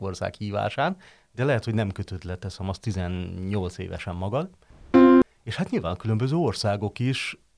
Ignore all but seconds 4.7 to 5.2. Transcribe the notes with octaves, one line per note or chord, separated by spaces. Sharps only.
C4 F4